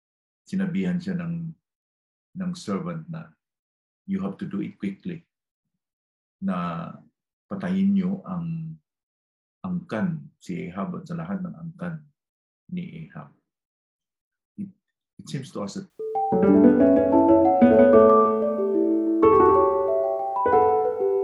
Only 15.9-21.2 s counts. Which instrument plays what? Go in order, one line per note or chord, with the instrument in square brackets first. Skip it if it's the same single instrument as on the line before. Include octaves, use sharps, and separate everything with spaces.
[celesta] A4
G5
[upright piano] F#3 [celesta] A4
[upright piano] G3
[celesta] D4
[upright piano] A3
[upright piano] B3 [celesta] B4
[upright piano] C#4 [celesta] E5
[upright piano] C#4 [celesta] B4
[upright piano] E4 [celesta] A5
[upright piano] E4 [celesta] C#5
[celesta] F#5
[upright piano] B3 [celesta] C#5
[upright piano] A3
[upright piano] B3 [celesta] C#5
[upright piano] A3 [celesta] D6
[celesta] D6
A4
D5
G4
E4
E4
E4
[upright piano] A4 [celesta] C#6
[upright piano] G4
[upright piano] F#4 [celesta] A5
[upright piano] G4
[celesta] C#5
C#5
E5
G5
G5
B5
[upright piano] B4
[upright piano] A4 [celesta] F#5
[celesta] F#5
B4
G4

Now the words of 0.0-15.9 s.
sinabihan siya ng, ng servant na you have to do it quickly na patayin niyo ang angkan si Ahab at sa lahat ng angkan ni Ahab. It, it seems to us that